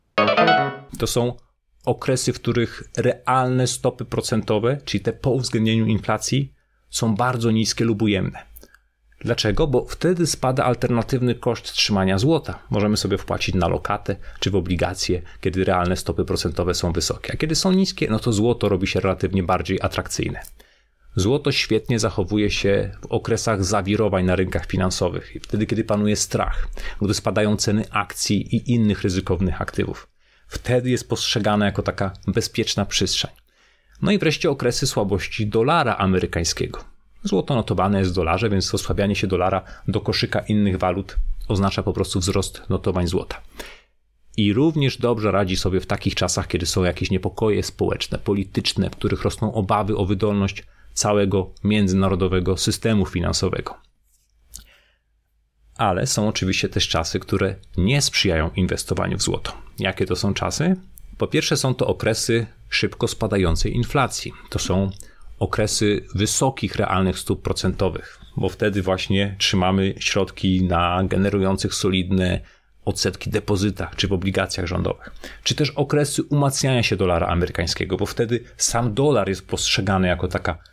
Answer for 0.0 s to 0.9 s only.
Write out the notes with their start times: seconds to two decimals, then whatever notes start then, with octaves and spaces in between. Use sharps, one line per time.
0.18 G#2 C#5 D#5
0.27 D5 E5
0.37 E3 A3 D#5 F5
0.47 E5 F#5
0.58 C#3